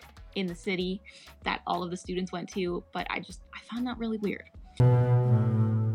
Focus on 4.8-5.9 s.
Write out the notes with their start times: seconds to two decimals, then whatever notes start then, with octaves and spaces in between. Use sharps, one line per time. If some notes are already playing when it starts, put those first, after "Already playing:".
Already playing: B2
5.25 A2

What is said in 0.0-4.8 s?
in the city that all of the students went to, but I just, I found that really weird.